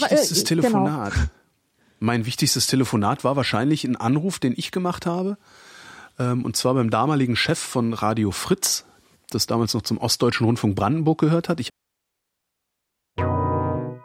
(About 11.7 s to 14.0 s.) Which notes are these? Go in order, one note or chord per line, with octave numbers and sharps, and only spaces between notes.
F#2 B2 D3 D#3 B4 D#5